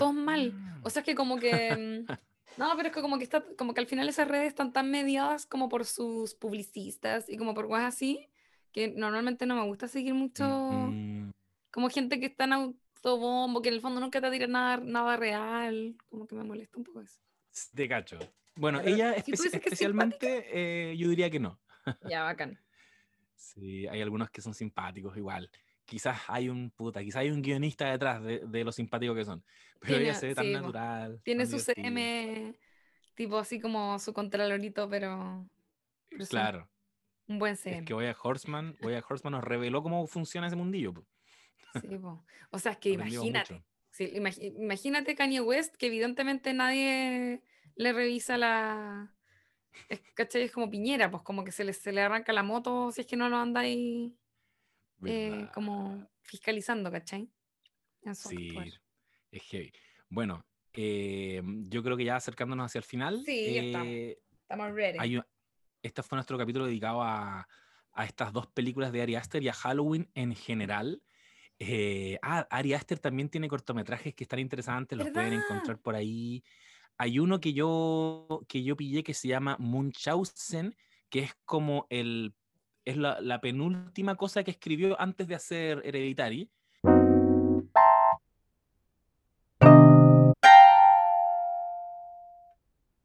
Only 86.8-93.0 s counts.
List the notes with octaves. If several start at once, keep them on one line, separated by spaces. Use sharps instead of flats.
F#2 B3 C4 D#4 F#4
E5 G5 A5 A#5 C6
C3 D#3 B3 D4 D#5
F5 G5 A5 A#5